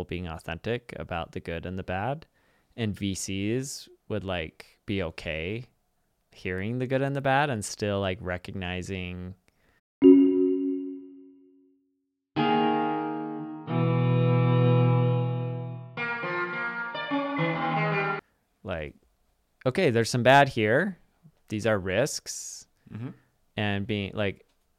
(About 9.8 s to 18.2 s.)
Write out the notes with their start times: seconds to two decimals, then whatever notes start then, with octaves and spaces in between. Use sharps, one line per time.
10.02 C#4 F#4
12.36 D#3 A#3 G#4 A#4
13.67 B2 E3
15.97 A#3
16.23 F3
16.53 A#3
16.94 D5
17.11 C#4
17.38 D#3
17.55 D#2
17.76 G#3
17.92 G3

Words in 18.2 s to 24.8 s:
like okay there's some bad here these are risks Mm-hmm. and being like